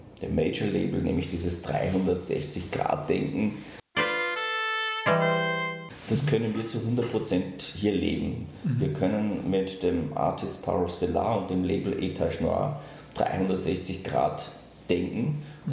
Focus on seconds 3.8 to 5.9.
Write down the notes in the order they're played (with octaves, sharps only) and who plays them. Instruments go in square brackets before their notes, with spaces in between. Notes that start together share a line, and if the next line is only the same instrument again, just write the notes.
[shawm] F4 [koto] B4 C5 D5
[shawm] A4
[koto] E3 G3 G#3
[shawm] C5